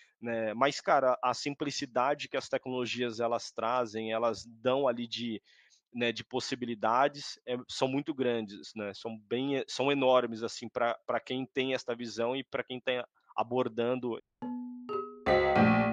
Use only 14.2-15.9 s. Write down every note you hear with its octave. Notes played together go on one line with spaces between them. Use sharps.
B3
G4 G#4
C#2 F#4 C5 B6
A#1 A3 A#3 G4